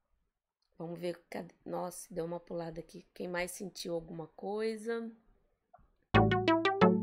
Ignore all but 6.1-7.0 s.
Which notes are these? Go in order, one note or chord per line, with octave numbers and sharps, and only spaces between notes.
A1 A2 G3 F#4
F#4
E4
G4
A2 F#3 A4